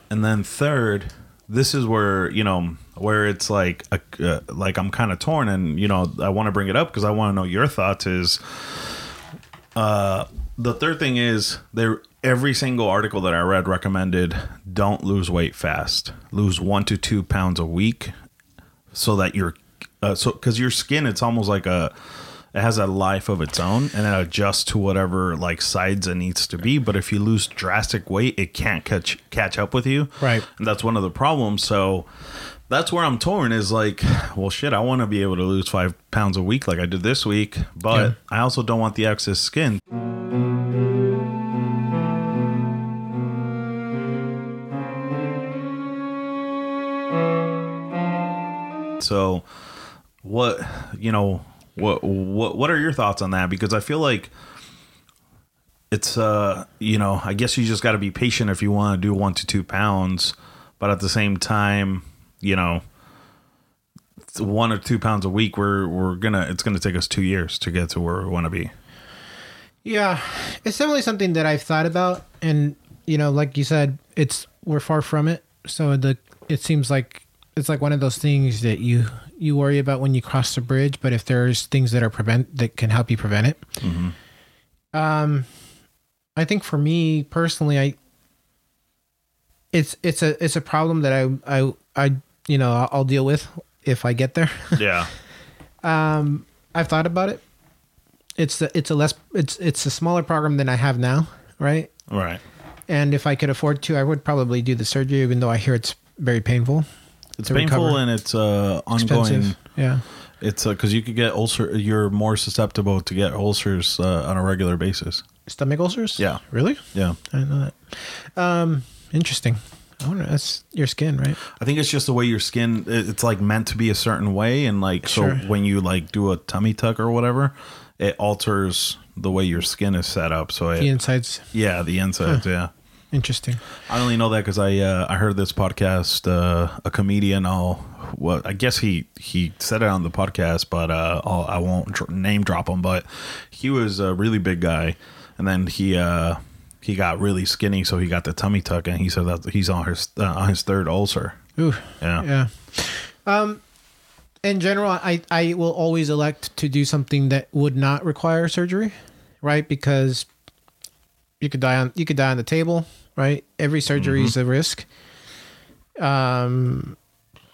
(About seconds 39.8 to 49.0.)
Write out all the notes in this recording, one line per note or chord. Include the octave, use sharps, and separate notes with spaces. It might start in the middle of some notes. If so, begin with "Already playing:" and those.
A#2 F#3
B2
B2 G3
A3
B2
E3
B2
B2 A#3
C3
C#3 C4
D3
C#4
E3
F3 D4
D#4